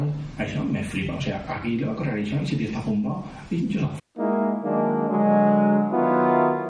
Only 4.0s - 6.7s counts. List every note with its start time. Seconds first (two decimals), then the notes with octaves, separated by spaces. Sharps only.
4.18 G#3 A#3 D#4 E4 F#4
4.63 D#3 F#3 G#3 A#3 D4
5.10 D3 F#3 G#3
5.91 D#3 F#3 B3 E4 F4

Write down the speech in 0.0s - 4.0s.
a baix. Això me flipa. O sigui, aquí le va correr això i si t'hi està zumbao, i jo soc